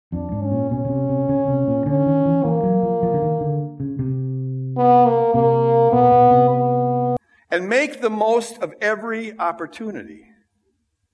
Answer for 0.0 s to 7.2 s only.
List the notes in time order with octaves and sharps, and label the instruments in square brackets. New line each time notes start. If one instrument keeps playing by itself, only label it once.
[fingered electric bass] F2 [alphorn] D4
[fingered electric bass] G#2
[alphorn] C#4
[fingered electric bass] A#2
[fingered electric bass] B2 [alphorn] C#4
[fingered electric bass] C#3
C3
C3
C#3
C3
A#2
[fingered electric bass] D3 [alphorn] C#4
[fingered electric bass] D#3
E3
[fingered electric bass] E3 [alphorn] A#3
[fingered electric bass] F#3
F3
F3
D3
D#3
D3
C#3
C3
[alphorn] B3
A#3
[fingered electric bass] C3 [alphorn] A#3
[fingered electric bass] B2 [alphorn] B3
[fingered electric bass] B2
C3
[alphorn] B3